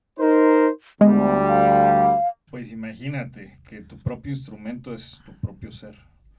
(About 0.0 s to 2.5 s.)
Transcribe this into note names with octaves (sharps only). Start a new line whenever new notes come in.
D#4 A#4 C5
D2 G3 G#3 B3
F5